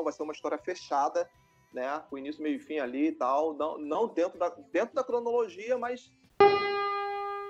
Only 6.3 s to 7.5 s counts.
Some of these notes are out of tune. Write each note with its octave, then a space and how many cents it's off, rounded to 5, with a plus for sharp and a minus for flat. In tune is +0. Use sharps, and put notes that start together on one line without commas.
G4 +45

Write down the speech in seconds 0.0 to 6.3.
Vai ser uma história fechada, né? Com início, meio e fim ali e tal. Não, não dentro, da, dentro da cronologia, mas